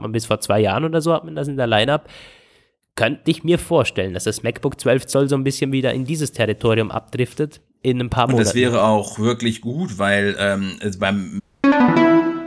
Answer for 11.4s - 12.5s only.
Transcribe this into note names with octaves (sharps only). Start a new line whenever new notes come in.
C#4
D4
B3
E3
E4